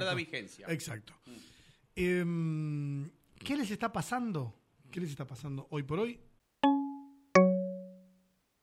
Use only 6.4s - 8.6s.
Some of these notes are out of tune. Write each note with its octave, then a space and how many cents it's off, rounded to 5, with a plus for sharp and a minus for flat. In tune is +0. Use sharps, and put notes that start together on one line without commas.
C#4 +0 G#5 +40
F#3 +5 C#5 +5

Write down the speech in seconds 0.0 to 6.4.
perder vigencia. Exacto. Em, ¿Qué les está pasando? ¿Qué les está pasando hoy por hoy?